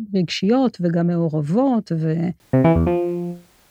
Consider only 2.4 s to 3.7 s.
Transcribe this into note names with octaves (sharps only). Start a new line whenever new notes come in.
C3
E3
E2
F3